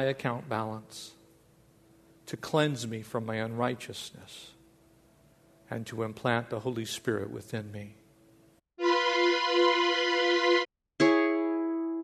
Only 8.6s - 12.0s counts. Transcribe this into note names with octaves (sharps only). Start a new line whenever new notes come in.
F4 B4 B5 C6
E4 G#4 C#5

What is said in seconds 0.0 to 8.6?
account balance, to cleanse me from my unrighteousness, and to implant the Holy Spirit within me.